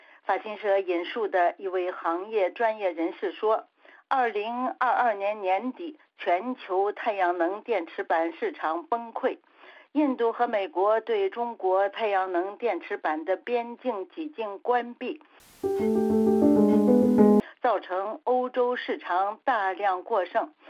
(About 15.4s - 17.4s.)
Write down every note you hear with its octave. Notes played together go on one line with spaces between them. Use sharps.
G4
A3
G4
A3
G4
D4
G#3
G#3
B3
B3
G#3